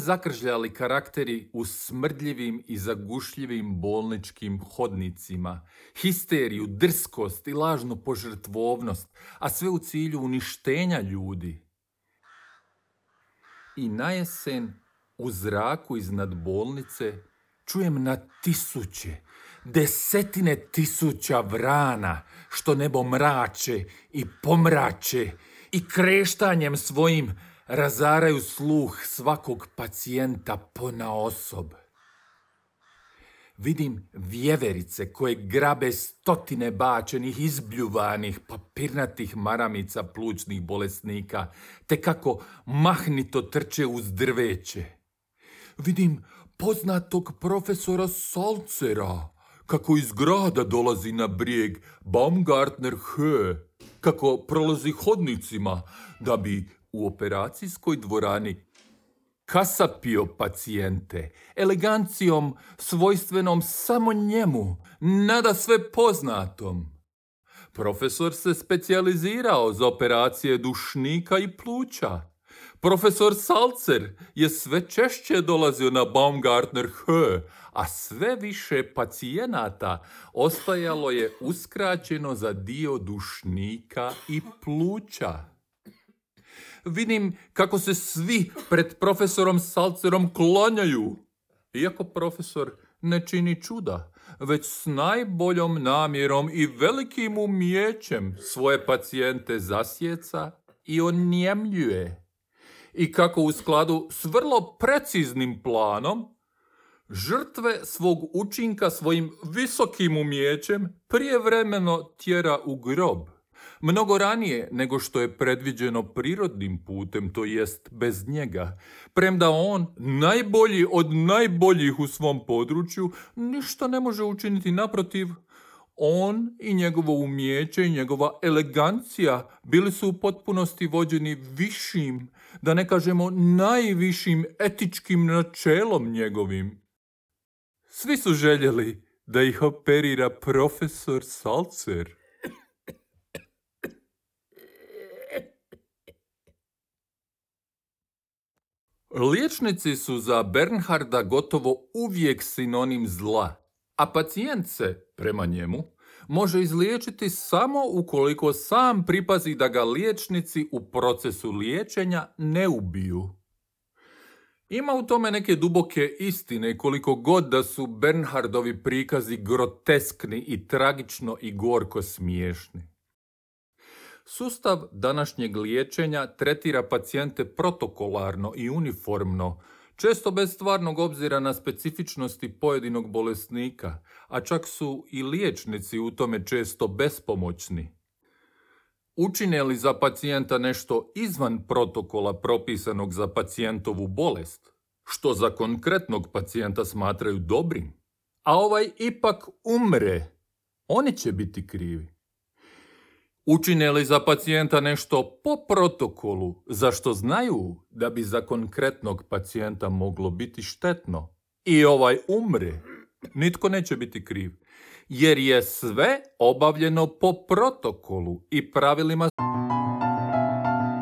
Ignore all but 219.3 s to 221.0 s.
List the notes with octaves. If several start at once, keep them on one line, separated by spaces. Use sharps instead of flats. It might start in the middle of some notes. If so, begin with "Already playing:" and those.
B2 A5 C6
B2
B2 G#5 B5
B2
B2 F5 A5
B2
F5
B2 E5 G#5
B2
B2 F5 A5
B2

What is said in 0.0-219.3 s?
zakržljali karakteri u smrdljivim i zagušljivim bolničkim hodnicima, histeriju, drskost i lažnu požrtvovnost, a sve u cilju uništenja ljudi. I na jesen u zraku iznad bolnice čujem na tisuće, desetine tisuća vrana što nebo mrače i pomrače i kreštanjem svojim razaraju sluh svakog pacijenta pona osob. Vidim vjeverice koje grabe stotine bačenih, izbljuvanih, papirnatih maramica plućnih bolesnika, te kako mahnito trče uz drveće. Vidim poznatog profesora Salcera, kako iz grada dolazi na brijeg Baumgartner Höhe, kako prolazi hodnicima, da bi u operacijskoj dvorani kasapio pacijente, elegancijom svojstvenom samo njemu, nada sve poznatom. Profesor se specijalizirao za operacije dušnika i pluća. Profesor Salcer je sve češće dolazio na Baumgartner H, a sve više pacijenata ostajalo je uskraćeno za dio dušnika i pluća. Vidim kako se svi pred profesorom Salcerom klonjaju. Iako profesor ne čini čuda, već s najboljom namjerom i velikim umijećem svoje pacijente zasjeca i onjemljuje. I kako u skladu s vrlo preciznim planom, žrtve svog učinka svojim visokim umijećem prijevremeno tjera u grob mnogo ranije nego što je predviđeno prirodnim putem, to jest bez njega. Premda on, najbolji od najboljih u svom području, ništa ne može učiniti naprotiv. On i njegovo umjeće i njegova elegancija bili su u potpunosti vođeni višim, da ne kažemo najvišim etičkim načelom njegovim. Svi su željeli da ih operira profesor Salcer. Liječnici su za Bernharda gotovo uvijek sinonim zla, a pacijent se, prema njemu, može izliječiti samo ukoliko sam pripazi da ga liječnici u procesu liječenja ne ubiju. Ima u tome neke duboke istine koliko god da su Bernhardovi prikazi groteskni i tragično i gorko smiješni. Sustav današnjeg liječenja tretira pacijente protokolarno i uniformno, često bez stvarnog obzira na specifičnosti pojedinog bolesnika, a čak su i liječnici u tome često bespomoćni. Učine li za pacijenta nešto izvan protokola propisanog za pacijentovu bolest, što za konkretnog pacijenta smatraju dobrim, a ovaj ipak umre, oni će biti krivi. Učine li za pacijenta nešto po protokolu, zašto znaju da bi za konkretnog pacijenta moglo biti štetno i ovaj umre, nitko neće biti kriv, jer je sve obavljeno po protokolu i pravilima